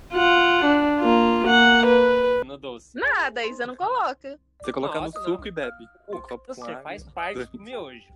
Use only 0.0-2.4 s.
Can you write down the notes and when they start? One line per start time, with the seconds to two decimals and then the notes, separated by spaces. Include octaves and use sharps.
0.14 F4 F#5
0.65 D4
1.00 A#3 F4
1.46 A#3 F#5
1.87 B4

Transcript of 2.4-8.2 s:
no doce? Nada, você não coloca. Você coloca Nossa, no não. suco e bebe. Um copo Você água. faz parte do miojo.